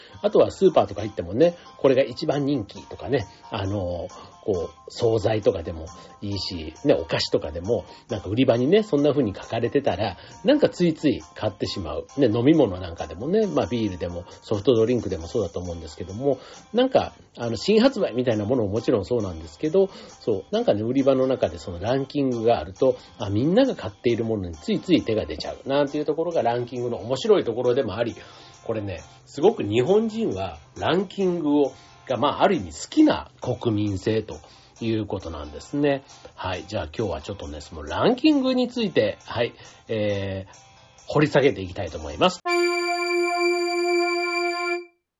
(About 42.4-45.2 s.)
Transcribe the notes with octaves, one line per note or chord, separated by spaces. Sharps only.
F4 D7